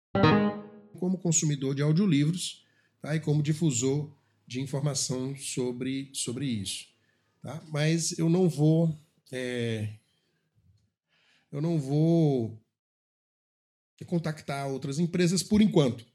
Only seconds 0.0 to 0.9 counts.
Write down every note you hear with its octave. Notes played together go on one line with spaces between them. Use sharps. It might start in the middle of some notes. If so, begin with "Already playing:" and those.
G3
D#3
G#3